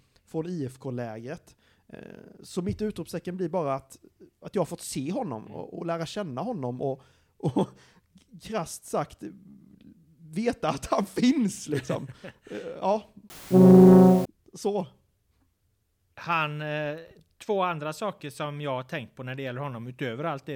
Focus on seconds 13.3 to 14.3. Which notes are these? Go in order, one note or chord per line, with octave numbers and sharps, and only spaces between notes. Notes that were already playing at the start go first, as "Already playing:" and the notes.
C3 F#3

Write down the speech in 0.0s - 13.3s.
från IFK-lägret. Så mitt utropstecken blir bara att, att jag har fått se honom och, och lära känna honom och, och krasst sagt veta att han finns liksom. Ja,